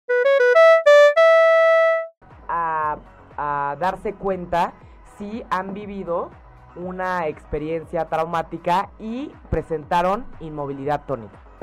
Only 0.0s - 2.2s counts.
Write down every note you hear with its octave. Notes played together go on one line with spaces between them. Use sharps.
B4
C#5
B4
E5
D5
E5